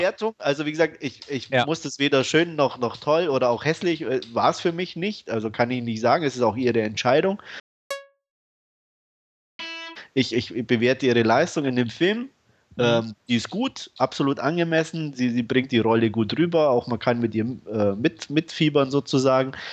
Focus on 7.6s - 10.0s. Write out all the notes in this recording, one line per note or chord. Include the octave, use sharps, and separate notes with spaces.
C#5
E4